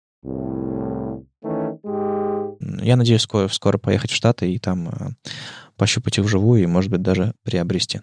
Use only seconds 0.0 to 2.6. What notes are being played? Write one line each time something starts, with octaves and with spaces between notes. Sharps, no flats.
C2 A2
D#3 E3 A3 C#4
G#2 G#3 G4